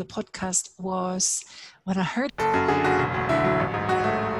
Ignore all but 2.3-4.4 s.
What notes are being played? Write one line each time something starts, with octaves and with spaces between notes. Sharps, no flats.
F#1 A4
F#2
D3 G#4
F#1 F#4
E1
D2
D3 E4
F#3
A1
G#2
F#3 F#4
A3